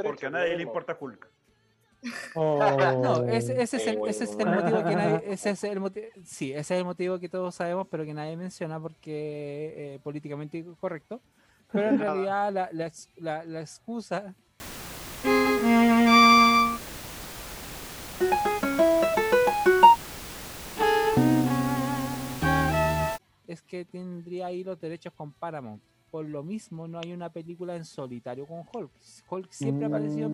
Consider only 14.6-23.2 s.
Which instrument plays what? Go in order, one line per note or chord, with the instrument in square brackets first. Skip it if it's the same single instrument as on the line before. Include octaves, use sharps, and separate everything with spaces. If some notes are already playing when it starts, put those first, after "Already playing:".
[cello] C4 G#4
A#3
[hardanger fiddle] D6
[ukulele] F#4
G#5
G#4
C#4
E4
E5
A4
B4
G#5
F#4
A#5
[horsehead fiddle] G#4 A4
[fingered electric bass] C3 B3 [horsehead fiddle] D#4
[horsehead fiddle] C#4
[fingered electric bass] D#2 [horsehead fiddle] C#4 G5
[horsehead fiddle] E5 A5